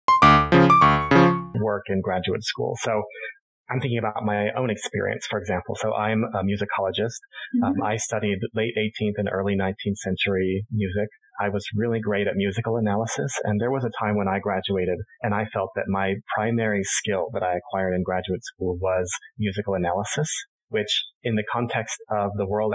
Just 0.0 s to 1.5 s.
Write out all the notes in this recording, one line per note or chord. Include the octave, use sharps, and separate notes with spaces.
C6
D2 D6
C#3 F3
D6
D2 C#6
C#3 F3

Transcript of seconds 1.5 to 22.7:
work in graduate school. So I'm thinking about my own experience, for example. So I'm a musicologist. Mm-hmm. Um, I studied late 18th and early 19th century music. I was really great at musical analysis. And there was a time when I graduated and I felt that my primary skill that I acquired in graduate school was musical analysis, which in the context of the world